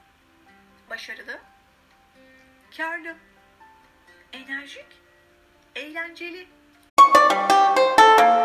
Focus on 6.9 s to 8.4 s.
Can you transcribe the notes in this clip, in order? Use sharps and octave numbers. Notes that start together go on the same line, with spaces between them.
C#6
D5
G3
G4
C5
A4
A#3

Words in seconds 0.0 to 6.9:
Başarılı, karlı, enerjik, eğlenceli,